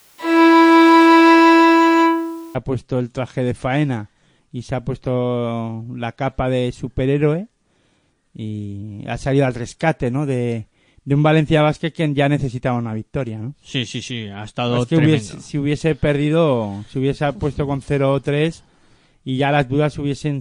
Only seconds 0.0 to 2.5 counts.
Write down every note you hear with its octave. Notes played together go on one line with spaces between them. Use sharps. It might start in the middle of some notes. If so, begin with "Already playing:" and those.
E4 B5